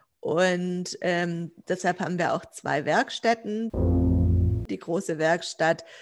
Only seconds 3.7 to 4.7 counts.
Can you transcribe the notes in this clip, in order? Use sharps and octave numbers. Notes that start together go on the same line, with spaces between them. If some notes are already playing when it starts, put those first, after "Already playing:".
A1 F2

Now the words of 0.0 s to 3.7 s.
Und ähm, deshalb haben wir auch zwei Werkstätten.